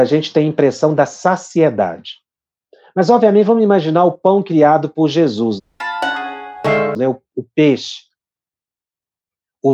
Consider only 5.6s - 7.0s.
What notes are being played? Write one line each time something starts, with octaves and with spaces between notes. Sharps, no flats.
F4 A5 B5
C#4 F#5
G#4
G#2 D3 D#3 G#3 E5 F5 C6 C#6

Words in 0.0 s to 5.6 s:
a gente tem a impressão da saciedade. Mas, obviamente, vamos imaginar o pão criado por Jesus,